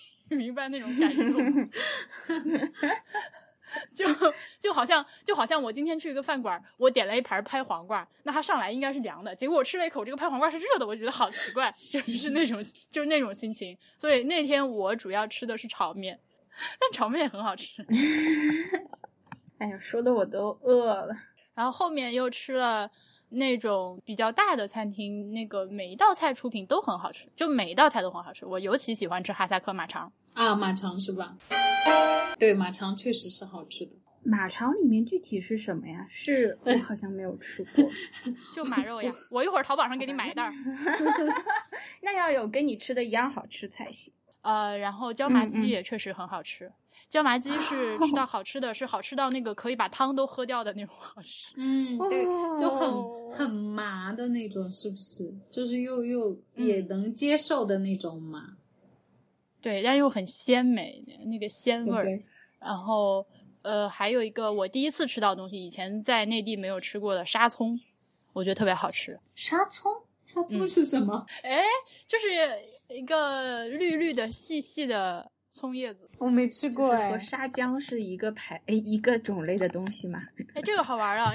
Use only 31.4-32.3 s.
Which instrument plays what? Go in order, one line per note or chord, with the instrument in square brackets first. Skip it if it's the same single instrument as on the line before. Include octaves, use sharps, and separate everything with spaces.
[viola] G5
[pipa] D#4 F4 E5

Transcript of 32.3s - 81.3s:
对，马肠确实是好吃的。马肠里面具体是什么呀？是我好像没有吃过，就马肉呀。我一会儿淘宝上给你买一袋。那要有跟你吃的一样好吃才行。呃，然后椒麻鸡也确实很好吃。椒麻鸡是吃到 好吃的，是好吃到那个可以把汤都喝掉的那种好吃。嗯，对，就很很麻的那种，是不是？就是又又也能接受的那种麻。对，但又很鲜美，那个鲜味儿。然后，呃，还有一个我第一次吃到东西，以前在内地没有吃过的沙葱，我觉得特别好吃。沙葱？沙葱是什么？哎，就是一个绿绿的、细细的。葱叶子我没吃过哎，和沙姜是一个牌哎一个种类的东西吗？哎，这个好玩啊！